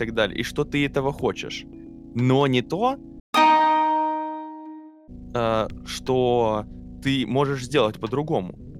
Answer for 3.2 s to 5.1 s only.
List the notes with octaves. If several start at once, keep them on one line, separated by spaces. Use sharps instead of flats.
D#4 D#5 G5 D#6